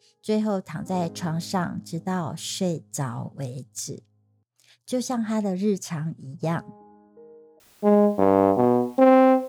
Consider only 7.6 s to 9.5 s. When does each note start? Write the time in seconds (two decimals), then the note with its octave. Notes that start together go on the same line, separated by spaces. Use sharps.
7.83 G#3
8.19 G2
8.57 B2
8.99 C4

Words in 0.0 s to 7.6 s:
最后躺在床上直到睡着为止，就像他的日常一样。”